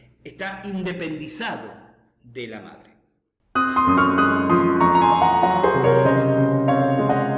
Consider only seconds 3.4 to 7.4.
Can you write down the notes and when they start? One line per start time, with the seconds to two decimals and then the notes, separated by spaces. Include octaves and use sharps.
3.55 C4 D#6 F#6
3.76 C6 D#6
3.87 F#2 D#6
3.98 C#6 F6
4.17 G#3 D#6 F#6
4.50 F3 C6 D#6
4.80 F2 A#5 C#6
4.95 A#5
5.01 G#5 C6
5.12 F2
5.22 F#5 A#5
5.43 F#3 F#5 A#5
5.63 G#4 C5
5.74 C3
5.84 A#4 C#5
6.05 C#3 C5 D#5
6.37 C#3
6.68 C4 C#5 F5
6.99 G#3
7.09 D#5 F#5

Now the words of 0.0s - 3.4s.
está independizado de la madre.